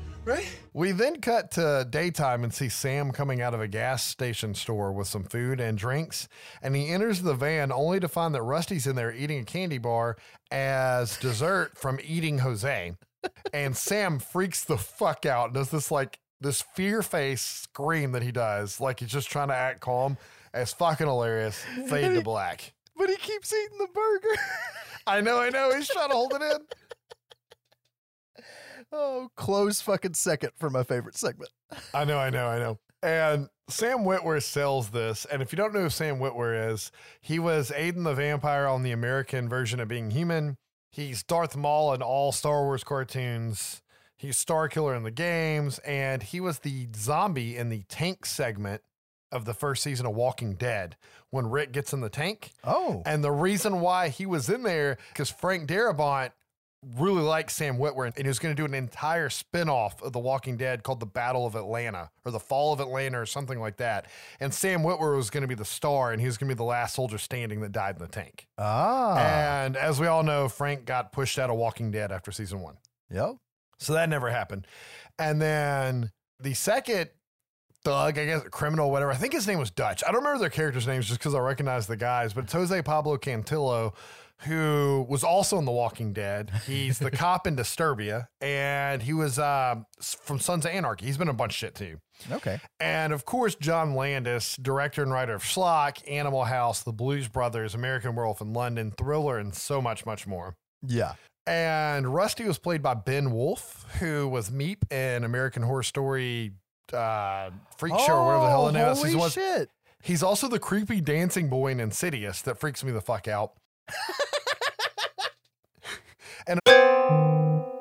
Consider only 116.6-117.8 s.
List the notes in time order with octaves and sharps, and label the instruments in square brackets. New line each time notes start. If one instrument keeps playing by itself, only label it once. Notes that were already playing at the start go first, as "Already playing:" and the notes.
[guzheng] B3 C4 D5 [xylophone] B4 C5 G#6
[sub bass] D#3